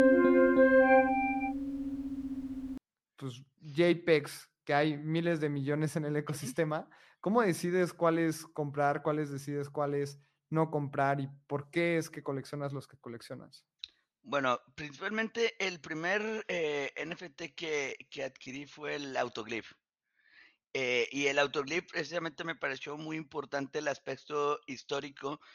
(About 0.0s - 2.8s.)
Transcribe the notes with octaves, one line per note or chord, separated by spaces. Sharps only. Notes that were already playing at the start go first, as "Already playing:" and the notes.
Already playing: C4 C#4 C5
F4
C4
C5
C4 C5
G5
G5